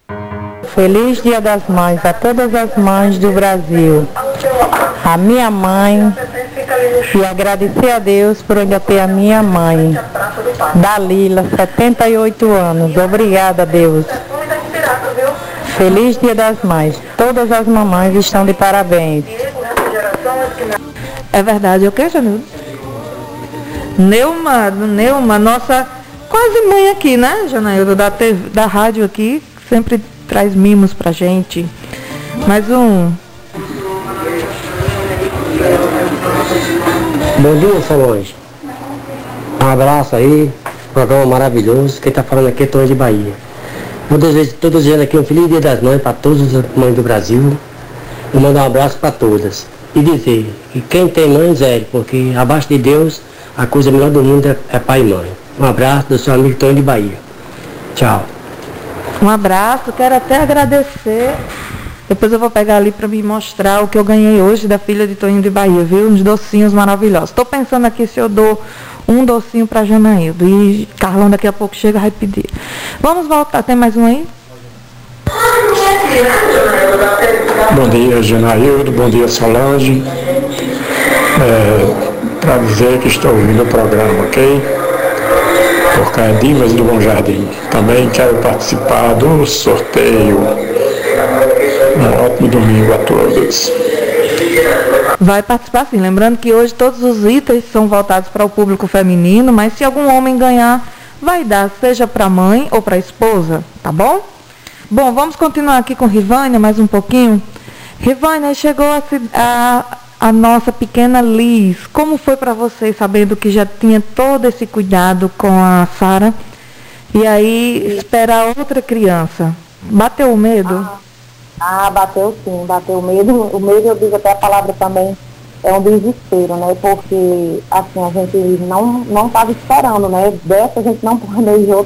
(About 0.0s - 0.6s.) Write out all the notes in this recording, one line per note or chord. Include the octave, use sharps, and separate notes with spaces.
G#2
G#2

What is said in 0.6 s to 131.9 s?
feliz Dia das Mães a todas as mães do Brasil. A minha mãe e agradecer a Deus por ainda ter a minha mãe, Dalila, 78 anos. Obrigada, Deus. Feliz Dia das Mães. Todas as mamães estão de parabéns. É verdade, o que, Janildo? Neuma, Neuma, nossa quase mãe aqui, né, Janaildo, da, da rádio aqui, sempre traz mimos pra gente. Mais um. Bom dia, Solange. Um abraço aí, programa maravilhoso. Quem tá falando aqui é Tony de Bahia. Vou desejar todos eles aqui um feliz dia das mães para todas as mães do Brasil. E mandar um abraço para todas. E dizer que quem tem mãe, zero, porque abaixo de Deus a coisa melhor do mundo é, é pai e mãe. Um abraço do seu amigo Tony de Bahia. Tchau. Um abraço, quero até agradecer. Depois eu vou pegar ali para me mostrar o que eu ganhei hoje da filha de Toninho de Bahia, viu? Uns docinhos maravilhosos. Estou pensando aqui se eu dou um docinho para Janaildo. E Carlão daqui a pouco chega e vai pedir. Vamos voltar, tem mais um aí? Bom dia, Janaildo. Bom dia, Solange. É, para dizer que estou ouvindo o programa, ok? Por cá Dimas do Bom Jardim. Também quero participar do sorteio. Domingo a todos. Vai participar sim. Lembrando que hoje todos os itens são voltados para o público feminino, mas se algum homem ganhar, vai dar, seja para a mãe ou para a esposa, tá bom? Bom, vamos continuar aqui com Rivânia mais um pouquinho. Rivânia, chegou a, a, a nossa pequena Liz. Como foi para você, sabendo que já tinha todo esse cuidado com a Sara? E aí, esperar outra criança. Bateu o medo? Ah, bateu sim, bateu o medo. O medo, eu digo até a palavra também, é um desespero, né? Porque, assim, a gente não não estava esperando, né? Dessa a gente não planejou